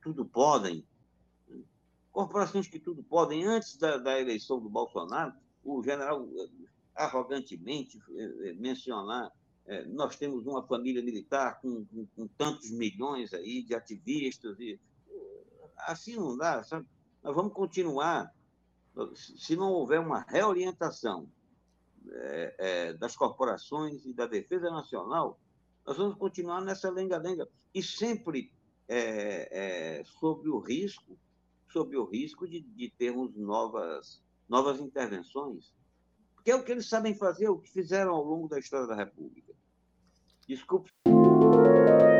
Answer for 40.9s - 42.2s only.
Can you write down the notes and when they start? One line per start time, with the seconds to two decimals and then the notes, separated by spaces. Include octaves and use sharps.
41.06 D#3 A3 C4 F4
41.24 F#4
41.41 A4
41.53 A#4
41.65 C#5
41.76 C5
41.87 D#5
42.00 D#5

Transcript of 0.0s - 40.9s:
tudo podem, corporações que tudo podem. Antes da, da eleição do Bolsonaro, o general arrogantemente mencionar nós temos uma família militar com, com, com, tantos milhões aí de ativistas e assim não dá, sabe? Nós vamos continuar se não houver uma reorientação é, é, das corporações e da defesa nacional, nós vamos continuar nessa lenga-lenga e sempre é, é sobre o risco, sobre o risco de, de termos novas, novas intervenções, porque é o que eles sabem fazer, o que fizeram ao longo da história da República. Desculpe